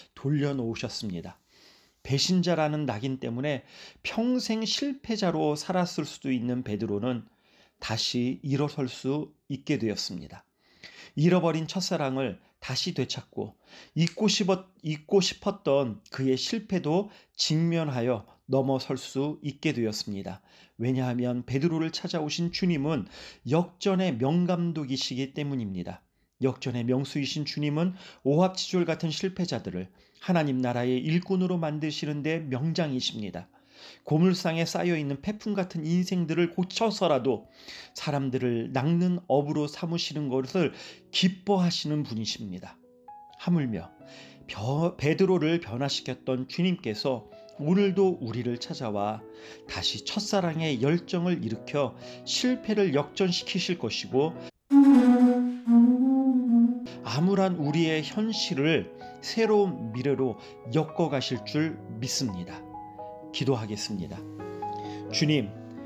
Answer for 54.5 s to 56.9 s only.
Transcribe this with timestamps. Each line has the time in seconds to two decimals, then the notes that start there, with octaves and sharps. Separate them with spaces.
54.71 C#4
54.82 C#4
54.93 B3
55.04 B3
55.19 B3
55.66 A#3
55.83 B3
55.99 C4
56.30 B3
56.47 A#3
56.63 B3